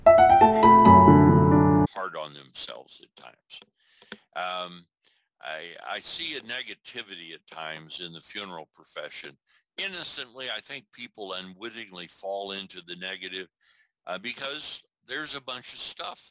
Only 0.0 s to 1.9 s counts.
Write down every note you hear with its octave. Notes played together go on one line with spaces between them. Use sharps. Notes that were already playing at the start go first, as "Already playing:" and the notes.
E5
F#5
G5
A3 A5
A3 B5
F#2 B5
D3
D3
D4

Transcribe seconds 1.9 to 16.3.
hard on themselves at times. Um, I, I see a negativity at times in the funeral profession. Innocently, I think people unwittingly fall into the negative uh, because there's a bunch of stuff